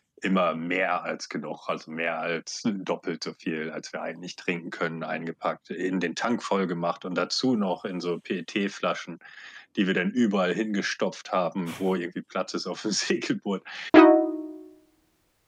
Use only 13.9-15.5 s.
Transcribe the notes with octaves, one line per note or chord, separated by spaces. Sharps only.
D#4 E4 F#4 D#5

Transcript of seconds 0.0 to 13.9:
immer mehr als genug, also mehr als doppelt so viel, als wir eigentlich trinken können, eingepackt, in den Tank voll gemacht und dazu noch in so PET-Flaschen, die wir dann überall hingestopft haben, wo irgendwie Platz ist auf dem Segelboot.